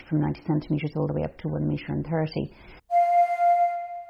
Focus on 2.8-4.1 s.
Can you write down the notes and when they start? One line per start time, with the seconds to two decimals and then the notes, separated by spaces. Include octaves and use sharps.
2.91 F5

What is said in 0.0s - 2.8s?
from 90 centimetres all the way up to 1 metre and 30.